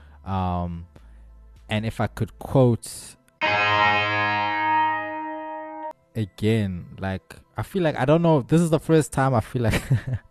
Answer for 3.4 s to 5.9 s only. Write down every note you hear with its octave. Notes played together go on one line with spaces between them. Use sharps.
D#4 G#4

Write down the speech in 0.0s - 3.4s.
Um, and if I could quote